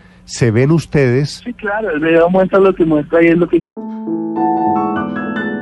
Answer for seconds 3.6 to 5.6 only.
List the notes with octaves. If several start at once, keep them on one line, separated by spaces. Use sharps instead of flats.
A3
E3
E3 F#5 A5
F#5 A5
G#2
C#6 E6
E2 D6 F#6
E6 G#6
A3
F#6 A6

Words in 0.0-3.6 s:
Se ven ustedes Sí, claro, el video muestra lo que muestra y es lo que